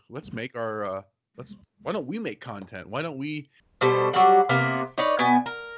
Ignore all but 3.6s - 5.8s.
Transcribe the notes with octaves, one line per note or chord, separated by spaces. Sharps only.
B2 G3 A4 C5
F#3 G3 F#5
C3 A#3 B3
D#4 B4 C#5 D5
B2 B3 G#5
A#4